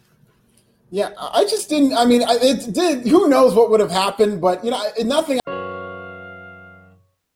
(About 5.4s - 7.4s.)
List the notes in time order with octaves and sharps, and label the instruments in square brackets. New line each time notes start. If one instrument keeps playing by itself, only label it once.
[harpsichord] F#2 E3 [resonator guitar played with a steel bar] C#5 [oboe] F5